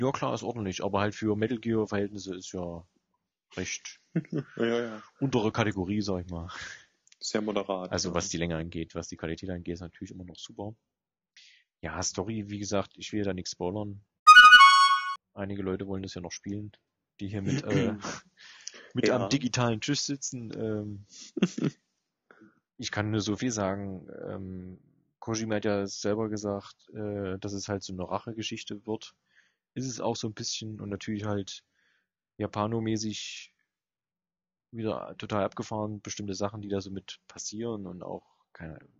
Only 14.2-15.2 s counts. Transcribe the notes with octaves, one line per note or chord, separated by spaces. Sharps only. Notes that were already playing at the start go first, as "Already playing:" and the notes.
D#6
F#6
D#6
F#6
C#6